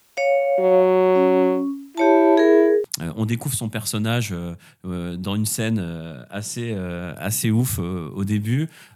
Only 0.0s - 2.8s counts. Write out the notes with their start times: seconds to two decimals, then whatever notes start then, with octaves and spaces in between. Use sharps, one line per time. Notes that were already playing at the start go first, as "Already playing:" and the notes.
0.17 C#5 F5
0.60 F#3
1.15 C#4
1.97 E4 G4 C#5 A5
2.37 G#4 A#4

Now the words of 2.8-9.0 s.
on découvre son personnage euh, dans une scène assez, assez ouf au début,